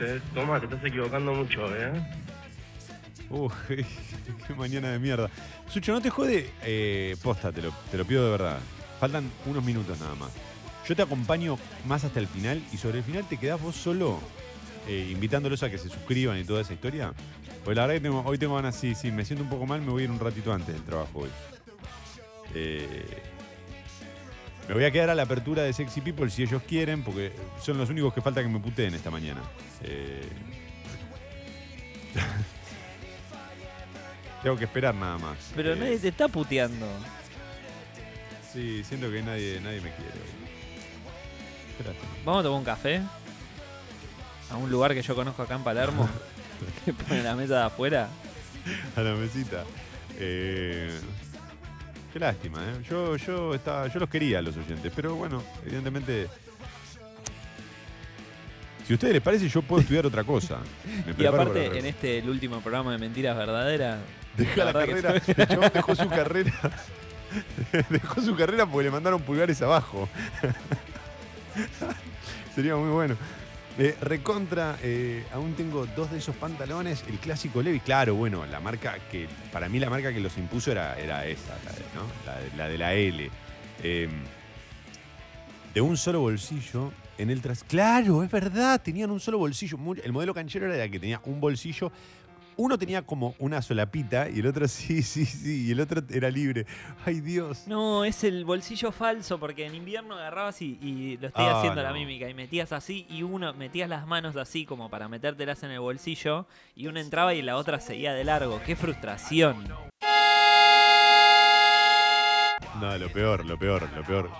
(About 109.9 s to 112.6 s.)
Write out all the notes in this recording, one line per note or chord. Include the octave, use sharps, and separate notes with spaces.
G#4 F5